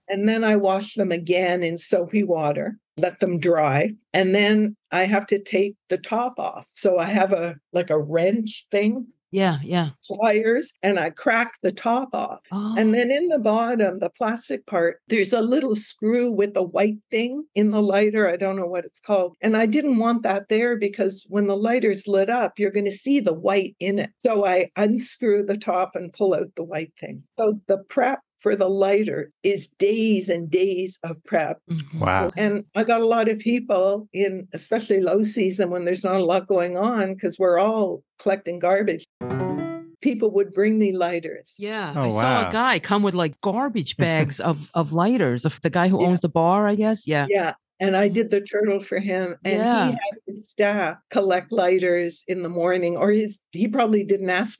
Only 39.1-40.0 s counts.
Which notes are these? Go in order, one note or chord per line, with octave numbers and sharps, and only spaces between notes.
B2
C3
F#3
D3
E4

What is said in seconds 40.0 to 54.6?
People would bring me lighters. Yeah, Oh, I saw a guy come with like garbage bags of of lighters. Of the guy who Yeah. owns the bar, I guess. Yeah. Yeah. And I did the turtle for him. And Yeah. he had his staff collect lighters in the morning, or his he probably didn't ask